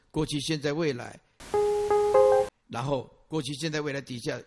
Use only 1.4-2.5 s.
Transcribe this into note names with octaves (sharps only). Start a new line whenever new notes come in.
G#4
G#4
G#4 C5
G5